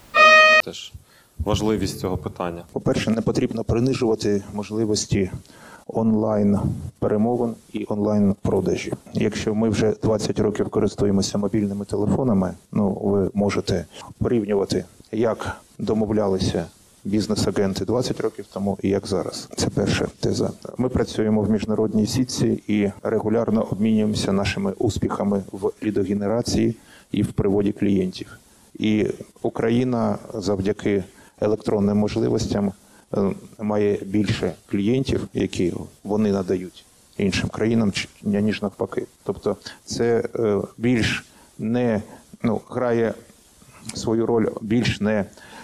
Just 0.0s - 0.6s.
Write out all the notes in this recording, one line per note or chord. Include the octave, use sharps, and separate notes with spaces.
D#5